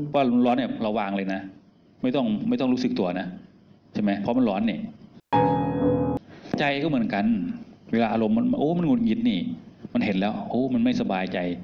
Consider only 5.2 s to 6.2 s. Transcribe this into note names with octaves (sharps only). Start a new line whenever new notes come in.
E1 E2 C#3 G#5 A#5
E1 E2 C#3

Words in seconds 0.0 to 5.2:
ว่าร้อนเนี่ยเราวางเลยนะไม่ต้องไม่ต้องรู้สึกตัวนะใช่ไหมเพราะมันร้อนเนี่ย